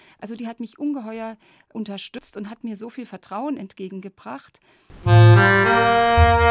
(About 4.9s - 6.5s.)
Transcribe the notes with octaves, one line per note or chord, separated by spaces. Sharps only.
A2 F3
G3
A#3
E2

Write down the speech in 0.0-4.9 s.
Also die hat mich ungeheuer unterstützt und hat mir so viel Vertrauen entgegengebracht,